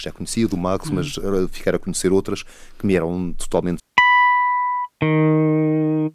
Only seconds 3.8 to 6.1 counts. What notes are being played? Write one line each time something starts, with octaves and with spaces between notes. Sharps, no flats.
B5
D#3